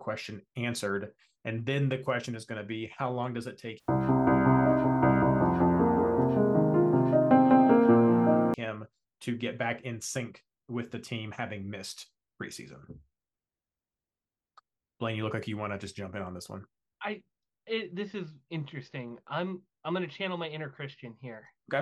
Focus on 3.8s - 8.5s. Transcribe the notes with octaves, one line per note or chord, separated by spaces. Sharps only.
C2
C3
C2
C3
D#4
C3
C2
C2
F2
F2
A#3
A#3
C3
G#3
D#3
F4
C3
D#4
C4
C4
A#3
A#2
F3
D#4